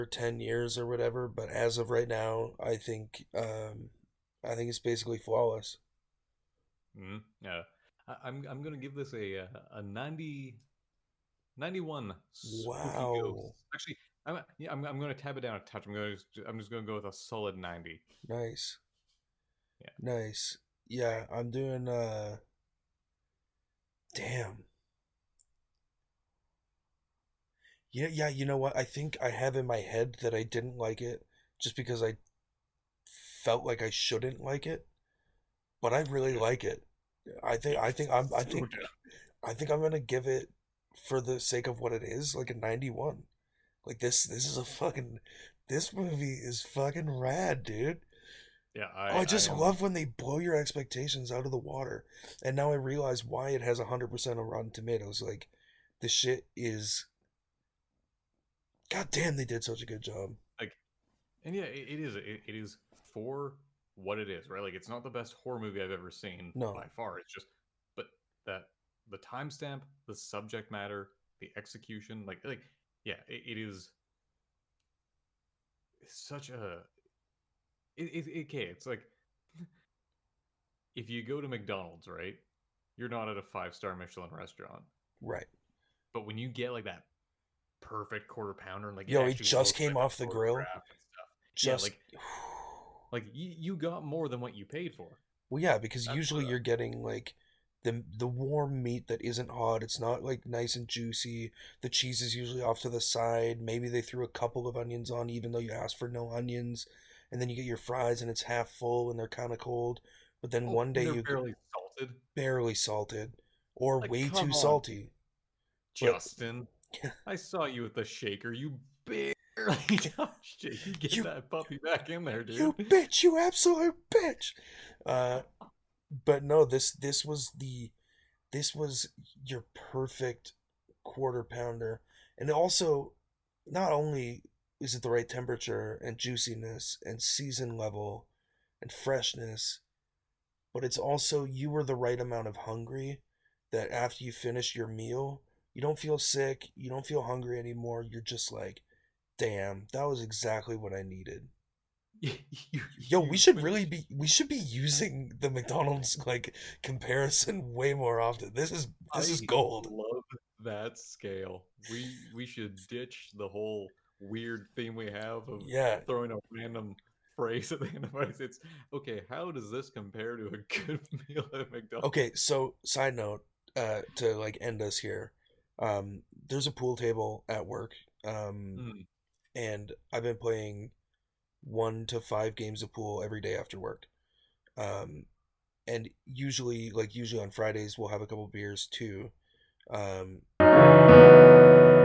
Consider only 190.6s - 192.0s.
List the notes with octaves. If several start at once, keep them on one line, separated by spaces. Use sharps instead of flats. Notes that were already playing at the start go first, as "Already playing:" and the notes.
Already playing: F#2 D#4
C#3 E3 C#4
F#2 B3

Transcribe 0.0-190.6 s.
or ten years or whatever. But as of right now, I think um, I think it's basically flawless. Mm-hmm. Yeah, I'm I'm gonna give this a a 90, 91. Wow. Actually, I'm yeah, I'm I'm gonna tab it down a touch. I'm gonna I'm just gonna go with a solid ninety. Nice. Yeah. Nice. Yeah, I'm doing. uh Damn. Yeah, yeah. You know what? I think I have in my head that I didn't like it just because I felt like I shouldn't like it, but I really like it. I think I think I'm I think I think I'm gonna give it for the sake of what it is, like a 91. Like this this is a fucking this movie is fucking rad, dude. Yeah, I, oh, I just I love when they blow your expectations out of the water. And now I realize why it has 100% of Rotten Tomatoes. Like, the shit is. God damn, they did such a good job. Like, and yeah, it, it is. It, it is for what it is, right? Like it's not the best horror movie I've ever seen no. by far. It's just, but that the timestamp, the subject matter, the execution, like like yeah, it, it is. such a it, it, okay it's like if you go to mcdonald's right you're not at a five star michelin restaurant Right. but when you get like that perfect quarter pounder and like Yo, it just came like off the grill. photograph and stuff, Just like- like you, you got more than what you paid for well, yeah, because That's usually you're getting like the the warm meat that isn't hot. It's not like nice and juicy. The cheese is usually off to the side. Maybe they threw a couple of onions on, even though you asked for no onions. And then you get your fries, and it's half full, and they're kind of cold. But then one day Oh, you barely salted barely salted or Like, way too on. salty. justin i saw you with the shaker you barely touched it you get You- that puppy back in there dude You bitch, you absolute bitch. Uh, but no, this this was the this was your perfect quarter pounder, and also not only is it the right temperature and juiciness and season level and freshness, but it's also you were the right amount of hungry that after you finish your meal, you don't feel sick, you don't feel hungry anymore. You're just like, damn, that was exactly what I needed. Yo, we should really be we should be using the McDonald's like comparison way more often. This is this is gold. Love that scale. We we should ditch the whole weird theme we have of Yeah. throwing a random phrase at the end of it. It's okay. How does this compare to a good meal at McDonald's? Okay, so side note, uh to like end us here. Um there's a pool table at work. Um Mm, and I've been playing one to five games of pool every day after work. Um, and usually, like usually on Fridays, we'll have a couple beers too. Um,